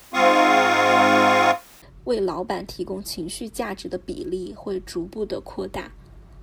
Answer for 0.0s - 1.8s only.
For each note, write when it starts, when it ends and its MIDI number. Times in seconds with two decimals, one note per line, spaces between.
0.14 1.51 44
0.14 1.51 60
0.14 1.51 65
0.14 1.51 77
0.14 1.51 85
0.14 1.51 87